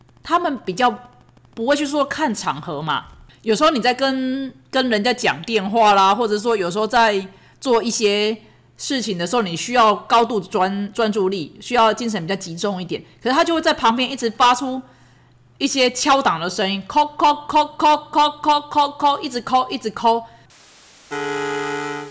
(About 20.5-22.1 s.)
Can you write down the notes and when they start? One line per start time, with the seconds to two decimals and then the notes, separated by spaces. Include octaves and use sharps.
21.12 D3 G#4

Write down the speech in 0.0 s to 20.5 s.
他们比较不会去说看场合嘛？有时候你在跟跟人家讲电话啦，或者说有时候在做一些事情的时候，你需要高度专专注力，需要精神比较集中一点。可是他就会在旁边一直发出。一些敲档的声音，敲敲敲敲敲敲敲敲，一直敲一直敲。